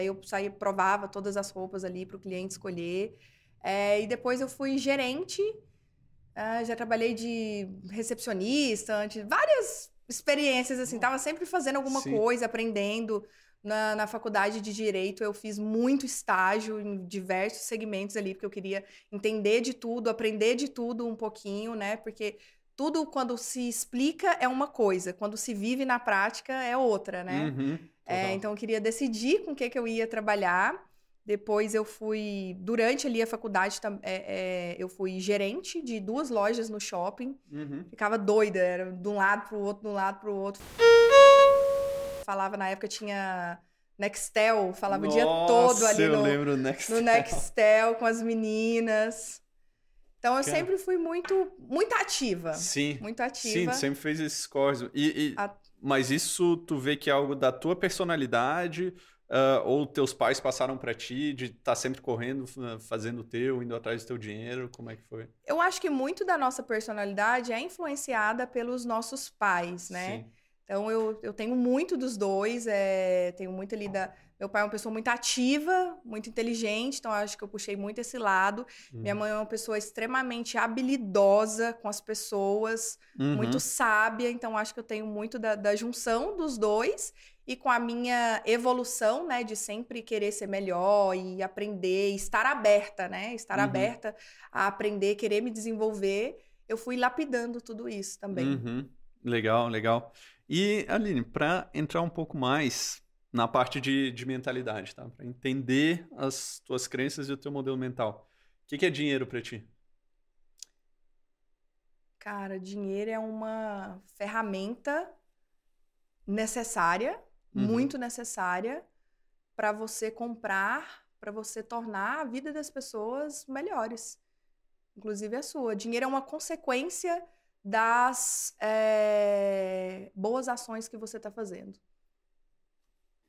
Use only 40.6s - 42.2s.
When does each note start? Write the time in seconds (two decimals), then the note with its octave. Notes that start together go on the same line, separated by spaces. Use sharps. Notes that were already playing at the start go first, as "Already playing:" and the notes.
40.79 A#4
41.12 C#5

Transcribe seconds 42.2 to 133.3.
Falava na época tinha Nextel, falava Nossa, o dia todo ali no, lembro Nextel. no Nextel com as meninas. Então eu Cara. sempre fui muito, muito ativa. Sim. Muito ativa. Sim, sempre fez esses corres. E, e... A... Mas isso tu vê que é algo da tua personalidade uh, ou teus pais passaram para ti de estar tá sempre correndo, fazendo o teu, indo atrás do teu dinheiro? Como é que foi? Eu acho que muito da nossa personalidade é influenciada pelos nossos pais, né? Sim. Então eu, eu tenho muito dos dois, é, tenho muito ali da. Meu pai é uma pessoa muito ativa, muito inteligente, então acho que eu puxei muito esse lado. Uhum. Minha mãe é uma pessoa extremamente habilidosa com as pessoas, uhum. muito sábia, então acho que eu tenho muito da, da junção dos dois e com a minha evolução, né, de sempre querer ser melhor e aprender, estar aberta, né, estar uhum. aberta a aprender, querer me desenvolver, eu fui lapidando tudo isso também. Uhum. Legal, legal. E, Aline, para entrar um pouco mais na parte de, de mentalidade, tá? Para entender as tuas crenças e o teu modelo mental. O que, que é dinheiro para ti? Cara, dinheiro é uma ferramenta necessária, uhum. muito necessária, para você comprar, para você tornar a vida das pessoas melhores, inclusive a sua. Dinheiro é uma consequência das é, boas ações que você está fazendo.